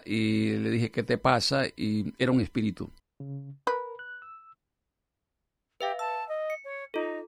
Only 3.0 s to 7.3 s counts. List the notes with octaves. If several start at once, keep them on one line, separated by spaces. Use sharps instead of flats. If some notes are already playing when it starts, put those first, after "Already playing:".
C#3
A#4 B4
F#6
E6
G4 B4 E5 F5
A5 E6
D#5
C#7
C#5
D#4 F4 A4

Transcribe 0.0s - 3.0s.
y le dije, ¿qué te pasa? Y era un espíritu.